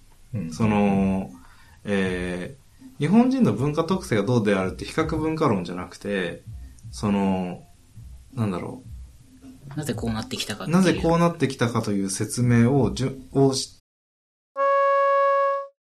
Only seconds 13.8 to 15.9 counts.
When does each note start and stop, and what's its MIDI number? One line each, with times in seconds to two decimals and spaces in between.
14.59 15.63 73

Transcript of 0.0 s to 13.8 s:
うん、その、えー、日本人の文化特性がどうであるって比較文化論じゃなくて、その、なんだろう。なぜこうなってきたかなぜこうなってきたかという説明を、じゅを